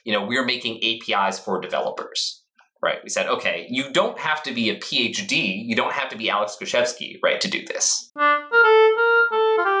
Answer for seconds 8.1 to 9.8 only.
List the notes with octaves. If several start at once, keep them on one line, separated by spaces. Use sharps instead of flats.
D4
A#4
A4
A#4
A4
F4
G4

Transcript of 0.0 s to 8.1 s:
you know, we we're making APIs for developers right? We said, okay, you don't have to be a PhD, you don't have to be Alex Krizhevsky, right, to do this.